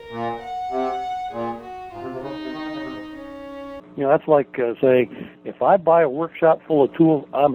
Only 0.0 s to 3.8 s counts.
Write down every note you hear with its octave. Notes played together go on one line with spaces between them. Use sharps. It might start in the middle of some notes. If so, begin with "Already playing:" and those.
Already playing: A#4
A#2
F#5
C3
A#2 G#4
F#4
G#2 F4
C3
C3
C#3 D#4
C3
D#3
D#3
C#3
C3
G#2
C#4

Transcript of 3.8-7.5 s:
you know, that's like uh, saying if I buy a workshop full of tools, I'm